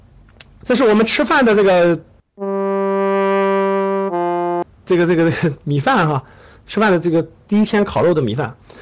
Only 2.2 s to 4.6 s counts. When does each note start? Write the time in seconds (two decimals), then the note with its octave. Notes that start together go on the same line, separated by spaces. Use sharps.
2.40 G3
4.11 F3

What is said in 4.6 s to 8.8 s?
这个这个这个米饭哈，吃饭的这个第一天烤肉的米饭。